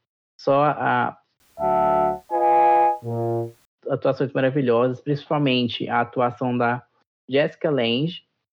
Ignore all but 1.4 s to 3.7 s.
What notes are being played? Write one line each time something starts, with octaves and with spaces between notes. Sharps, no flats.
D2 F#3 E5 F#5 A5
F4 B4 D#5 G#5
A#2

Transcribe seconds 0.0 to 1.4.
só a,